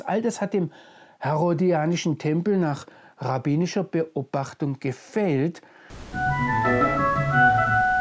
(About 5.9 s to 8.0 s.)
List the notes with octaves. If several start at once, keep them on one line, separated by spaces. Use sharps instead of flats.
B2 F#5
C#3 B5
B2
A2 A5
B2 E5
C#3 E5
E3 C#5
C#3 E5
B2 F#5
A2 F#5
E5
A2 F#5